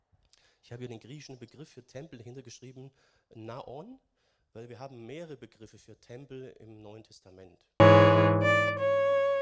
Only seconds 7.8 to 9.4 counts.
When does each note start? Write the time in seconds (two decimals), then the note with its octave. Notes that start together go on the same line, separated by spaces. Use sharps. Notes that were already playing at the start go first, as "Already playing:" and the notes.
Already playing: G#2 E3 G#3 C#5
8.42 D5
8.79 C#5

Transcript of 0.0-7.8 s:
Ich habe hier den griechischen Begriff für Tempel hintergeschrieben, Naon, weil wir haben mehrere Begriffe für Tempel im Neuen Testament,